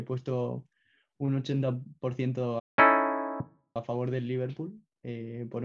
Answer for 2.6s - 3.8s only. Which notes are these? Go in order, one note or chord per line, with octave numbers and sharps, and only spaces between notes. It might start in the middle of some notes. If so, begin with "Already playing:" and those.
C#4 D#4 E4 A4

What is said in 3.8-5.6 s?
a favor del Liverpool, eh, por